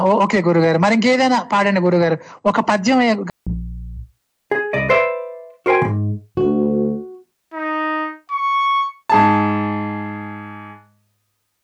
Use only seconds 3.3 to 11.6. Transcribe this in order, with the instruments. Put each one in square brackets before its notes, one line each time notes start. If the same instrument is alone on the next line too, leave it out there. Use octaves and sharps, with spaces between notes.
[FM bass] A#1
[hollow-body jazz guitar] G#4
C2 D5 D#5
B4 C5 D5 E5
F#4 A#4 C5 G5 G#5
G#2 C#3
[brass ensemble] D2 [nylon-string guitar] F#4
[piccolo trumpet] D#4
C#6
[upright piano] G#2 G#4 A5